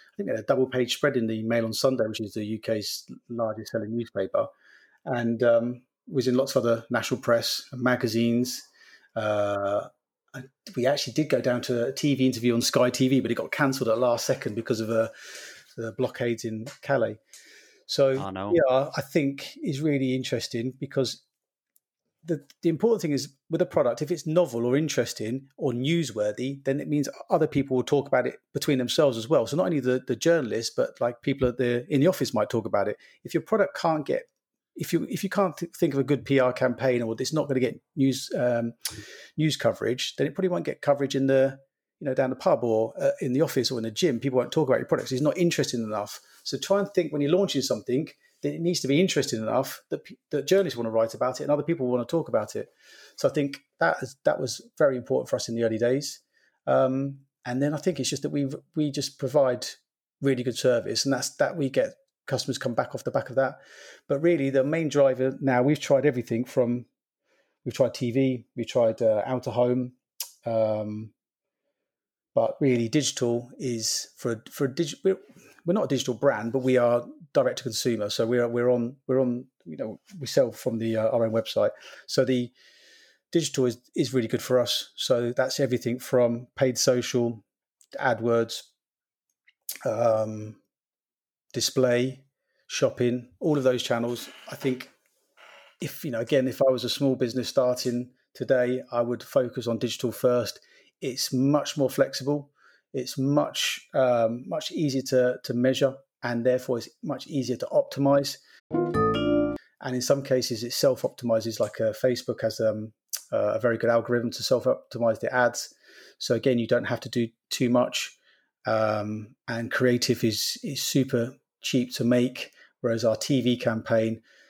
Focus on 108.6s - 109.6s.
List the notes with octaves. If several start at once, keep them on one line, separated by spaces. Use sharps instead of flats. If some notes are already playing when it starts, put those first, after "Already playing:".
D#3 B3 F4
A1 A4 D#6
D4 F4 D5